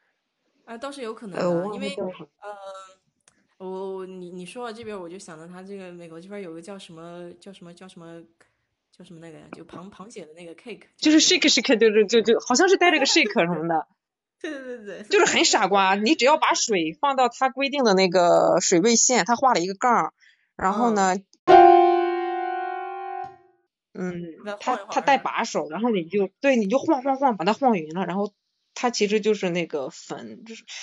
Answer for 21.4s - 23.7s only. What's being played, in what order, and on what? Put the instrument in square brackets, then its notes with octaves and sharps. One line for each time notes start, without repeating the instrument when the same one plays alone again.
[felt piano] F4 F#4 F5 G5